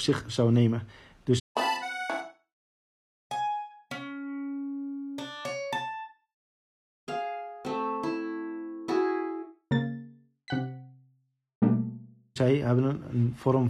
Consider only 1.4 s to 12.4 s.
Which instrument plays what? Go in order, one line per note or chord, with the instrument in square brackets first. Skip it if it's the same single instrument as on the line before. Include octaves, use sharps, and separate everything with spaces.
[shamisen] B3 C4 F4 [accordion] A5 B5
[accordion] F#5
[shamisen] E4
[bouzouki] G#5
C#4
D4
C#5
A5
[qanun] G#4 F5
A3 C4
E4
E4 F#4 G#4
[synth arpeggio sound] C#3 A#3 A6
C3 F#5 B6
B2 G3 A3 A#3 D4